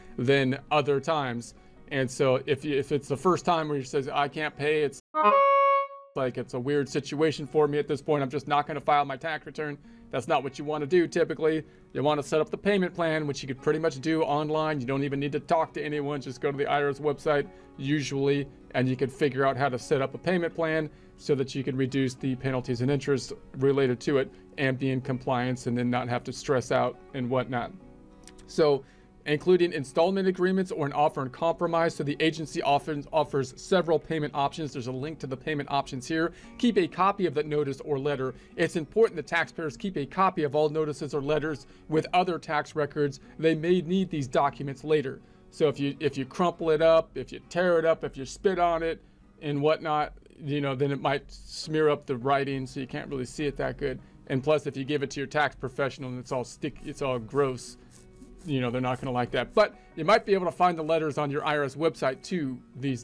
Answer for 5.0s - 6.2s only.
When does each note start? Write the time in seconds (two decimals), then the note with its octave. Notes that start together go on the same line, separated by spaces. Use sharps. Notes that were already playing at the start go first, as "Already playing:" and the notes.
5.15 D#4
5.23 G#3
5.31 C#5